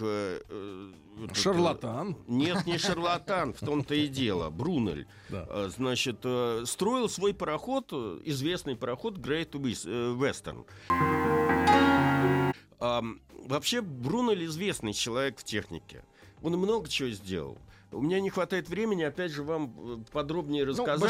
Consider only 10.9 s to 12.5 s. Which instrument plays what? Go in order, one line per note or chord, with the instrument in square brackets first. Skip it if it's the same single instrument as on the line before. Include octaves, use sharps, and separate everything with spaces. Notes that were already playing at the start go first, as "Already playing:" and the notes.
Already playing: [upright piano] F2 [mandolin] C6
[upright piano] D#3
A#3
F2
[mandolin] G#4
[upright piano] C#4 [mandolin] A#4
[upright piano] C#3
F#3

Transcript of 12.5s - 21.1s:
Вообще, Брунель известный человек в технике. Он много чего сделал. У меня не хватает времени, опять же, вам э, подробнее рассказать.